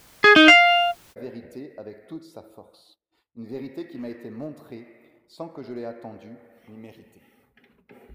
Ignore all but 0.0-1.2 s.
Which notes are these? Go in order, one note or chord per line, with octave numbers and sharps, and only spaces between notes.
G#4
D#4
F5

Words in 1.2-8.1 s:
vérité avec toute sa force. Une vérité qui m'a été montrée sans que je l'ai attendue ni méritée.